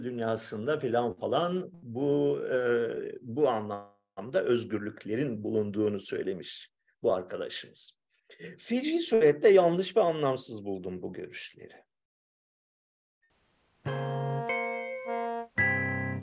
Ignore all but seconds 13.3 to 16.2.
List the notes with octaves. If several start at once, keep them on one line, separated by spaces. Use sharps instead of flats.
C#3 A#3 G#4 C5
C5 C#7
A#3
G2 C3 C4 G4 G#6 B6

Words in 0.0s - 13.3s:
dünyasında filan falan bu e, bu anlamda özgürlüklerin bulunduğunu söylemiş bu arkadaşımız. Fiji surette yanlış ve anlamsız buldum bu görüşleri.